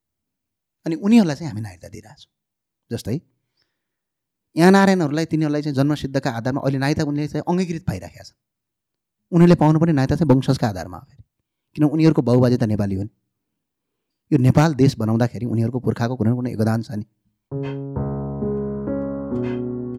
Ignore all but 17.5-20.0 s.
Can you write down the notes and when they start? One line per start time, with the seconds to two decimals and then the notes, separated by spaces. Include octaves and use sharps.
17.51 C#3
17.96 C#2
18.42 G#3
18.87 C#4
19.31 B2